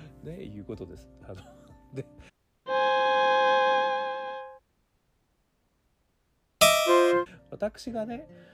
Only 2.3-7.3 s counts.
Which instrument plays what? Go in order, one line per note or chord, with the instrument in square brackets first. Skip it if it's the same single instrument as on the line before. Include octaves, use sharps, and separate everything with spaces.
[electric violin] C5 G#5
[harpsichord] D#5 E5 D6
[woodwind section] F4 C5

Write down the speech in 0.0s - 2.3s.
ね、いうことです。あので